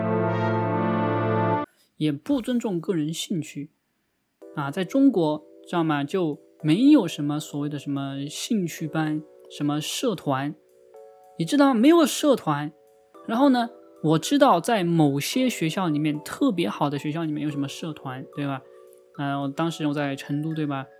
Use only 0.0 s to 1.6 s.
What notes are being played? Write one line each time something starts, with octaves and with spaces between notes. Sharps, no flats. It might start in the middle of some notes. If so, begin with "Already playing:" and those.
Already playing: A2 F3 A3
A#4
D4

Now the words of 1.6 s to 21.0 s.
也不尊重个人兴趣啊！在中国，知道吗？就没有什么所谓的什么兴趣班、什么社团，你知道？没有社团。然后呢，我知道在某些学校里面，特别好的学校里面有什么社团，对吧？嗯，我当时我在成都，对吧？